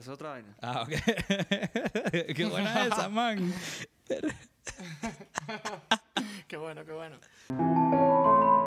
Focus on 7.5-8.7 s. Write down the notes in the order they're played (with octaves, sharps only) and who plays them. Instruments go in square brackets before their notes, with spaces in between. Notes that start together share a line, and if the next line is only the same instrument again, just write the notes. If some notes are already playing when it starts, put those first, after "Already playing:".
Already playing: [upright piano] C3
[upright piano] E3 [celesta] G#5
[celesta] A5
[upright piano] C#4 [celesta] A5
[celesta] B5
[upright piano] A3 [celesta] C6
[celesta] B5